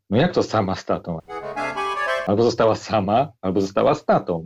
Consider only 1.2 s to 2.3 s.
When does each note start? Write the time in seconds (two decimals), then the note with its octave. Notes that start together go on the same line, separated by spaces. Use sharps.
1.29 E3 G#4 F#5
1.41 C#3 G#3 A3
1.56 C3 A3 D4 E5 F5 G#5
1.76 G4 G#5 B5 C#6
1.96 C#5 D5
2.07 C5 D5 E5 C6 C#6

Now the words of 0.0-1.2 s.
No jak to sama z tatą?